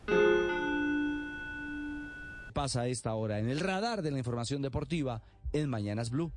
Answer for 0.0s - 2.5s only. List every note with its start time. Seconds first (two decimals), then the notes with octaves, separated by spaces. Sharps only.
0.08 F3 G#3 G#4 F#6 E7
0.49 D4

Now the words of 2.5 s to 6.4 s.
pasa a esta hora en el radar de la información deportiva en Mañanas Blue